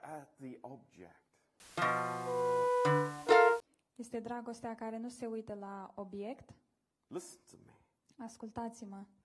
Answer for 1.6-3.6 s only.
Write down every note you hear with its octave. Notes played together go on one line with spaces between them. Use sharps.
B2 F3
B4
D3
F4 A4 A#4 F5